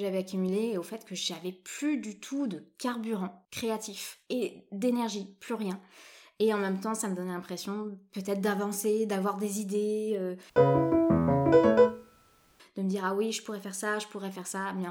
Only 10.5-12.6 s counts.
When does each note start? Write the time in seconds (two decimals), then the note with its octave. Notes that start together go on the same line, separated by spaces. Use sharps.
10.56 C#3 B4
10.75 E4
10.92 E4
11.10 E2
11.28 C#3
11.46 E4
11.52 B4
11.63 A3 C#5
11.77 B4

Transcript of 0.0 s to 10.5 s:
j'avais accumulée et au fait que j'avais plus du tout de carburant créatif et d'énergie, plus rien. Et en même temps, ça me donnait l'impression peut-être d'avancer, d'avoir des idées, euh,